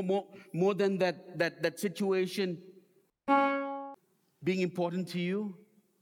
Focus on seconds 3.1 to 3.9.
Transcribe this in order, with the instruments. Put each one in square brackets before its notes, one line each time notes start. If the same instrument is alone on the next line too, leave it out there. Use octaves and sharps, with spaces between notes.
[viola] C#4